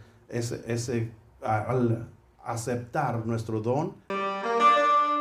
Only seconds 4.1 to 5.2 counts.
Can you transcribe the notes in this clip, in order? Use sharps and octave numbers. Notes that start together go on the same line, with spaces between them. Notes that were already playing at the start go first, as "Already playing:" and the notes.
Already playing: G3
A#3
D4
D4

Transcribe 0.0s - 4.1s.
ese, ese al aceptar nuestro don